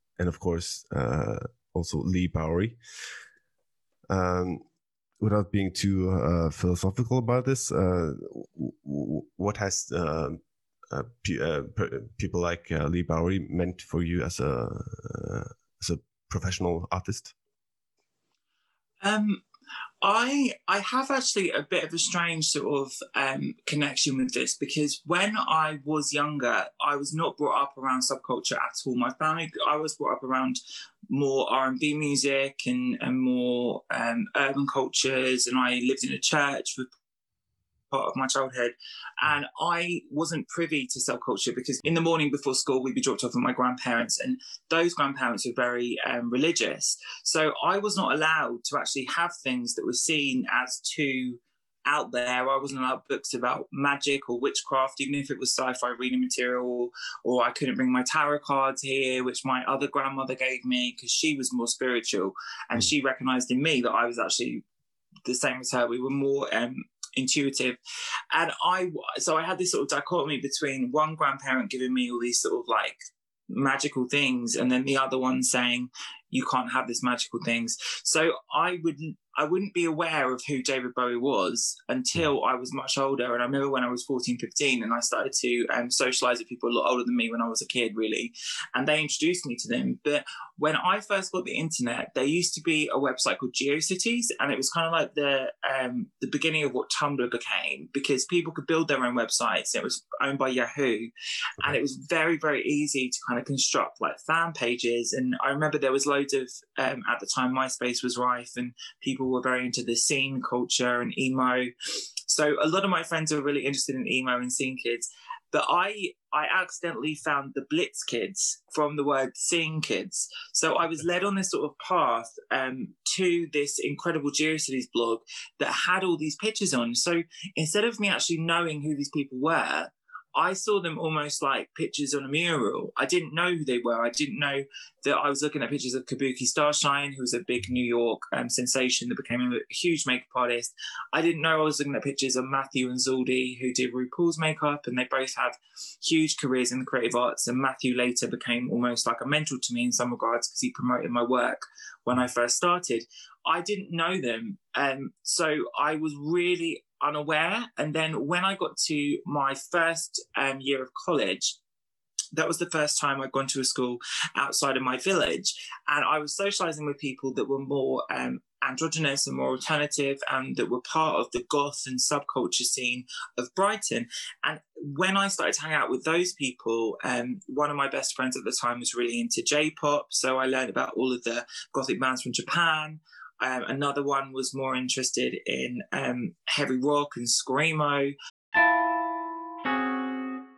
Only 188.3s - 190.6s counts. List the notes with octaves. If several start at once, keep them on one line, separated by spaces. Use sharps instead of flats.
E4 F4 A5
C4 C#4 F#4 G#4